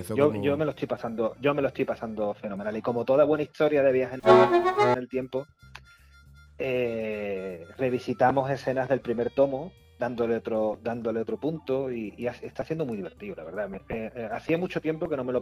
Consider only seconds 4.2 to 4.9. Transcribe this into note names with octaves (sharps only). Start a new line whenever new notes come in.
B2 F#3 A3 C#4
C#4
F4
F#4
B2 G#4